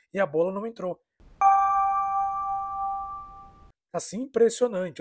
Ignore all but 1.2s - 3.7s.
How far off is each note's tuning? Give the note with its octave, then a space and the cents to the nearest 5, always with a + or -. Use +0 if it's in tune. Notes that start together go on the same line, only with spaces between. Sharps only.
G5 +10 D6 +0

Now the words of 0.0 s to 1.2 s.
e a bola não entrou.